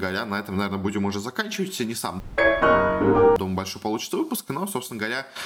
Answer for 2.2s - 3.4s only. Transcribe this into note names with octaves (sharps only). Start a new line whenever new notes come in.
E4 C#5 D5 G#6 C#7
F#1 D#5 B5 C#6 F6 F#6
G#2 G#3 A#3 C#4
A#4 G5 D6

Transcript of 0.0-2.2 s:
говоря, на этом, наверное, будем уже заканчивать. Не сам